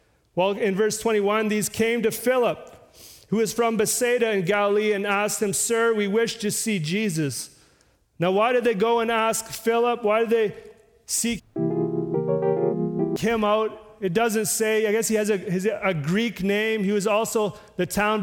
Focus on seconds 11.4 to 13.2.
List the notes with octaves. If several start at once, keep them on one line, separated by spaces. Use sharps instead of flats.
C3 E3 A#3 E4 G4
F4 G#4
C#3 E3 A#3 G4 A#4
A#4 C#5
G4 A#4
F4 G#4
E3 G3 A#3
E4 G4